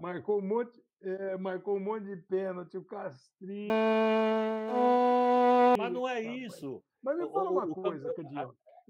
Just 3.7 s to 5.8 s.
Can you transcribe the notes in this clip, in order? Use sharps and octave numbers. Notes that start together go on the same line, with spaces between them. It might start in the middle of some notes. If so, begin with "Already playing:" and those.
Already playing: A3
B3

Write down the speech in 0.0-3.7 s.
Marcou um monte, é, marcou um monte de pênalti, o Castrilli.